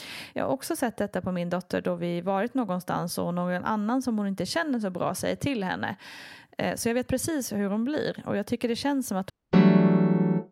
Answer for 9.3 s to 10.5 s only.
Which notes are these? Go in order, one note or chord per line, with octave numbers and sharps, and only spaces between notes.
E3 F#3 G3 A3 D4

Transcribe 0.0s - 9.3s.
Jag har också sett detta på min dotter då vi varit någonstans och någon annan som hon inte känner så bra säger till henne. Eh, så jag vet precis hur hon blir och jag tycker det känns som att